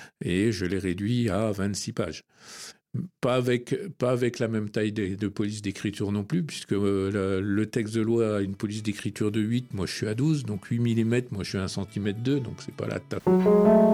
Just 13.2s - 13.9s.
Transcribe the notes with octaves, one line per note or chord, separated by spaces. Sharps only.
F#3
G#3
A3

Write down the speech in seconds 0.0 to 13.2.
et je l'ai réduit à 26 pages. Pas avec, pas avec la même taille de, police d'écriture non plus, puisque euh, le, texte de loi a une police d'écriture de 8, moi je suis à 12, donc 8 mm, moi je suis à 1 cm 2, donc c'est pas là tout à